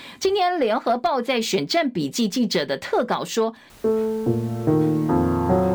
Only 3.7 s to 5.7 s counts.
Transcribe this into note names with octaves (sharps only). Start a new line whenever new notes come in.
A3
A#2
D#3
F2
F#3